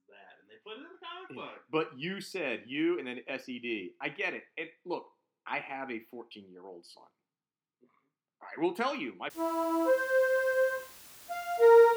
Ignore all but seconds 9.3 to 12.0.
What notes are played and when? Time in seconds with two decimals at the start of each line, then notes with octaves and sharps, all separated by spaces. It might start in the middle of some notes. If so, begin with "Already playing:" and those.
9.37 E4
9.86 C5
11.30 F5
11.59 A#4